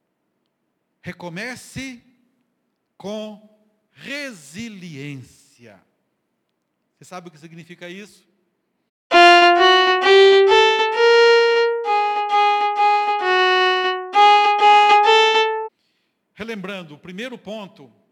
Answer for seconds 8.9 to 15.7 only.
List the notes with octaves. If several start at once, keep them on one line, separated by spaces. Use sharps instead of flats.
F4
F#4
G4
A4
A#4
G#4
G#4
G#4
F#4
G#4
G#4
A4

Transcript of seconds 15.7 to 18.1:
Relembrando, o primeiro ponto,